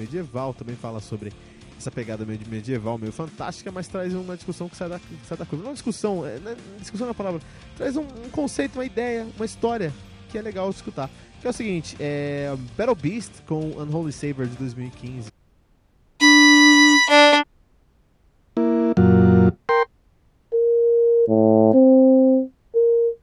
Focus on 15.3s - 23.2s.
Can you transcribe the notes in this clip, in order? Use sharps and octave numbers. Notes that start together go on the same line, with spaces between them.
D4 B5
D4 D5
A#3 E4
F#2 A#2 F#3 F4
A#4 G5 C6
A#4
A2
C4
A#4